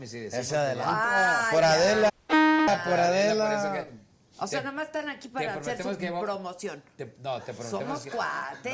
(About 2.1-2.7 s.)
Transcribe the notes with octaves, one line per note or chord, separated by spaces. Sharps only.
D#4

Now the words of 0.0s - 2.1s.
y si decimos adelanta. Ay, por Adela,